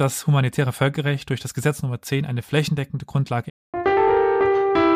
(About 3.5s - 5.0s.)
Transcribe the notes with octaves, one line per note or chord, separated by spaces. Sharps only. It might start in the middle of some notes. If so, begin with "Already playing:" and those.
F4
G4
A4
A#4
G4
E4